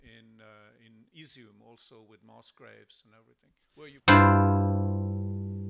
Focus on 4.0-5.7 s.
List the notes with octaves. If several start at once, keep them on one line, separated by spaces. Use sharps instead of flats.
G2 E4 F4 C5